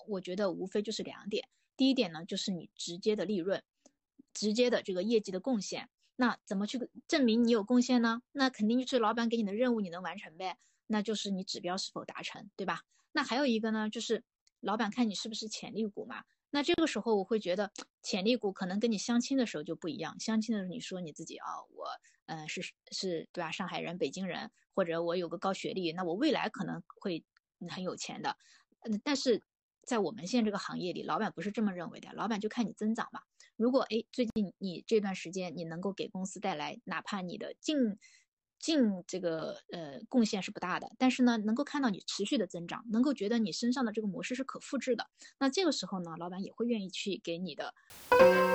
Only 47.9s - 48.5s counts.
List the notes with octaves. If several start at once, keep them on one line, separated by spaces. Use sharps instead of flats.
B4
F#3 C5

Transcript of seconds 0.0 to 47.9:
我觉得无非就是两点。第一点呢，就是你直接的利润，直接的这个业绩的贡献。那怎么去证明你有贡献呢？那肯定就是老板给你的任务你能完成呗，那就是你指标是否达成，对吧？那还有一个呢，就是老板看你是不是潜力股嘛。那这个时候我会觉得潜力股可能跟你相亲的时候就不一样。相亲的时候你说你自己啊，我嗯是是对吧？上海人、北京人，或者我有个高学历，那我未来可能会很有钱的。嗯，但是在我们现在这个行业里，老板不是这么认为的。老板就看你增长嘛。如果哎最近你这段时间你能够给公司带来，哪怕你的净。净这个呃贡献是不大的，但是呢，能够看到你持续的增长，能够觉得你身上的这个模式是可复制的，那这个时候呢，老板也会愿意去给你的，